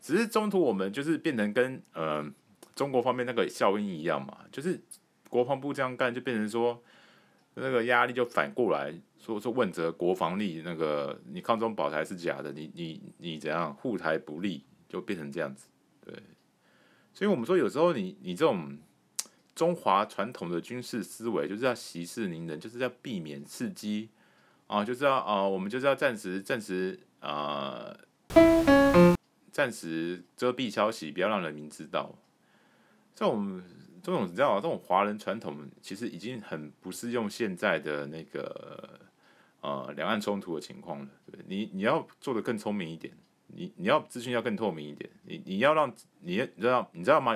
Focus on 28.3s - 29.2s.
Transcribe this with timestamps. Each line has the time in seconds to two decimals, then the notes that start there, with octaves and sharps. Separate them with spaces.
28.36 E4
28.67 C#4
28.94 F3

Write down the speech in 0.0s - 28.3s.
只是中途我们就是变成跟呃中国方面那个效应一样嘛，就是。国防部这样干，就变成说那个压力就反过来说说问责国防力，那个你抗中保台是假的，你你你怎样护台不利，就变成这样子。对，所以我们说有时候你你这种中华传统的军事思维，就是要息事宁人，就是要避免刺激啊，就是要啊，我们就是要暂时暂时啊，